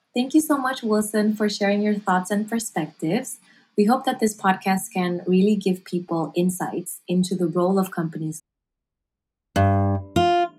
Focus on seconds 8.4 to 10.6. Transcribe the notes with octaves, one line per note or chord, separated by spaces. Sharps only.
G2
F4